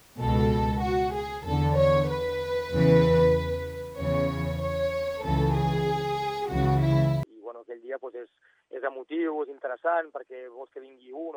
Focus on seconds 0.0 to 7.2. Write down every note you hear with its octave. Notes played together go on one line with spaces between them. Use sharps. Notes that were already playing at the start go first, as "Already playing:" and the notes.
C#2 B2 A4
F#4
G#4
E2 D3 A4
C#5
B4
E2 C#3 E3
E2 C#3 E3 C#5
C#5
C#2 C#3 E3 A4
G#4
C#2 C#3 E3 F#4
E4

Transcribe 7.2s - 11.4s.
I, bueno, aquell dia doncs, és, és emotiu, és interessant, perquè vols que vingui un